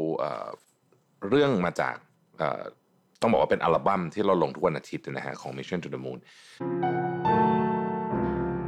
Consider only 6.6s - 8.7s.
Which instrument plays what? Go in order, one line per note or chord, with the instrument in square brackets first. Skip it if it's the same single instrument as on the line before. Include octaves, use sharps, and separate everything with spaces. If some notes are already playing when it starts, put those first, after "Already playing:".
Already playing: [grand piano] C#3 F3 C4
[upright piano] F#5
[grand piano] D#3 F#3 A3 [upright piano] A5
[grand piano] C#2 C3 F3 C4 F4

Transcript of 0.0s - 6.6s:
เอ่อเรื่องมาจาก ต้องบอกว่าเป็นอัลบั้มที่เราลงทุกวันอาทิตย์นะฮะของ Mission to the Moon